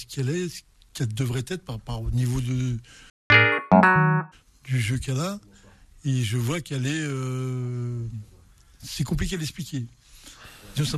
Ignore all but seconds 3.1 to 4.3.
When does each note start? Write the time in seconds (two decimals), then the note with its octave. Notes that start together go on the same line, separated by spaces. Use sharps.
3.30 A2 D4 G#4 A#4
3.52 C#6
3.72 F#2 F#3 G#3 A#3
3.83 F#3 B5
3.96 D#3